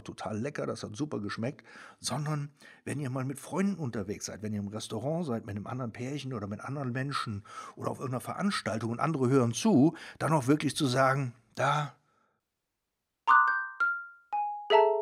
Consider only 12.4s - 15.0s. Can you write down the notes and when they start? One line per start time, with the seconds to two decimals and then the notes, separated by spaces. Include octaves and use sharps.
13.28 A#5 C6 D6 D#6 F#6
13.48 G6
13.80 F6
14.33 G#5
14.70 G#4 A4 E5 A5 A#5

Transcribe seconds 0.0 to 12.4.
total lecker, das hat super geschmeckt, sondern wenn ihr mal mit Freunden unterwegs seid, wenn ihr im Restaurant seid, mit einem anderen Pärchen oder mit anderen Menschen oder auf irgendeiner Veranstaltung und andere hören zu, dann auch wirklich zu sagen, da,